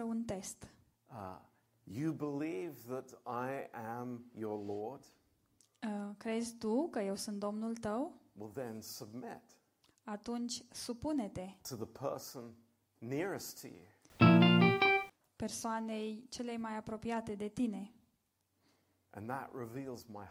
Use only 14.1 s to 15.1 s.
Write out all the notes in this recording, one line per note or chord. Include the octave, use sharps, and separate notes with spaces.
A#2 F3 E4 E5
F4 F5
G4 G5
G4 G5